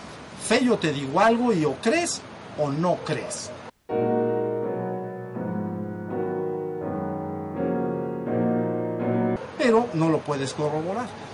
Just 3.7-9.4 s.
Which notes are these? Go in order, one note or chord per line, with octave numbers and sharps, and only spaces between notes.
A#2 G#3 D#4 F#4 A#4
B2 F#3 B3
G#2 F3 B3
D#3 F#3 B3 F#4 A#4
F#2 D#3 G#3 B3
C#3 F3 A#3 C#4 F#4
A#2 F3 A#3 D#4 F#4
A#2 F#3 B3 D#4